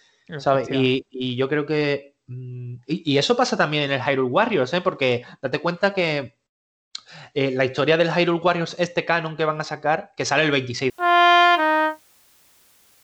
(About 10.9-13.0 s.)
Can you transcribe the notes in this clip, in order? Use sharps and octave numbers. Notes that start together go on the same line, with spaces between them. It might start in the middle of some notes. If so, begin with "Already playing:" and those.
F4
D#4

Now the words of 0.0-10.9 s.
¿Sabes? Y, yo creo que. Mm, y, eso pasa también en el Hyrule Warriors, ¿eh? Porque date cuenta que la historia del Hyrule Warriors, este canon que van a sacar, que sale el 26